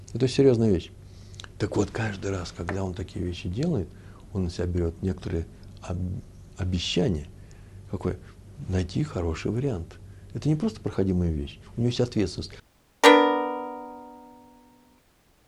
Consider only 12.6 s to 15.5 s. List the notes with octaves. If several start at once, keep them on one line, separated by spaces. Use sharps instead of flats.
B3 D4 A#4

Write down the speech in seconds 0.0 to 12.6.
Это серьезная вещь. Так вот, каждый раз, когда он такие вещи делает, он на себя берет некоторые обещания. Какое? Найти хороший вариант. Это не просто проходимая вещь. У него есть ответственность.